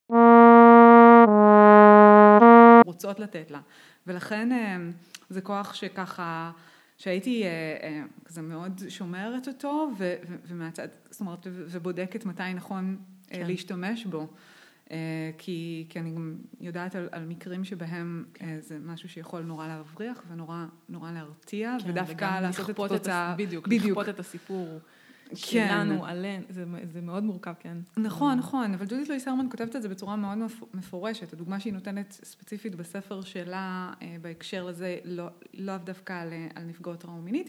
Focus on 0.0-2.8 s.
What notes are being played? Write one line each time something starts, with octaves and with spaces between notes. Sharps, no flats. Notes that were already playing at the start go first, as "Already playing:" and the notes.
A#3
G#3
A#3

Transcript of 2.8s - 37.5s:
רוצות לתת לה ולכן זה כוח שככה שהייתי כזה מאוד שומרת אותו ומהצד, זאת אומרת ובודקת מתי נכון כן. להשתמש בו אה, כי, כי אני גם יודעת על, על מקרים שבהם כן. אה, זה משהו שיכול נורא להבריח ונורא נורא להרתיע, כן, ודווקא לעשות את התוצאה, בדיוק, בדיוק, לכפות את הסיפור. כן. שלנו, עלינו, זה, זה מאוד מורכב, כן. נכון, נכון, אבל ג'ודית לואי סרמן כותבת את זה בצורה מאוד מפורשת. הדוגמה שהיא נותנת ספציפית בספר שלה אה, בהקשר לזה, לא, לא דווקא על, על נפגעות טראומה מינית,